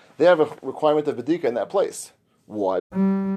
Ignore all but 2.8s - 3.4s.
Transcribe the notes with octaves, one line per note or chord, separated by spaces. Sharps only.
G3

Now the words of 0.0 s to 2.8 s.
they have a requirement of bedika in that place. Why?